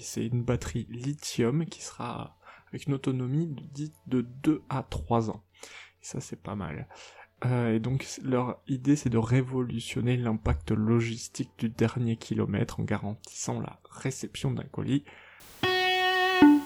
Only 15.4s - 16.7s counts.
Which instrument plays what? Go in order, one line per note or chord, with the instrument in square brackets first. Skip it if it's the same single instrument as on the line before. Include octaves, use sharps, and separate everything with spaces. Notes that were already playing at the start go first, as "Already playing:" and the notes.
[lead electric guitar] F#4
[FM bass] D4